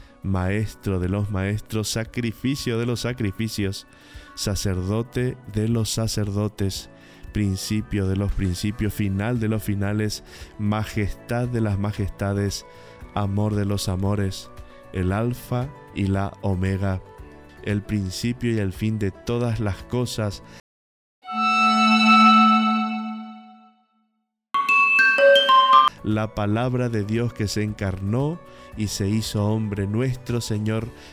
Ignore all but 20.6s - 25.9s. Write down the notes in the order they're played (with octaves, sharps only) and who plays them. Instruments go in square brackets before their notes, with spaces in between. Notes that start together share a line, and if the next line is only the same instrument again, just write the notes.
[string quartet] A3 F#5 [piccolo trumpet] E6
[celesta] C#6
E7
G6
C#5
G7
C6
D6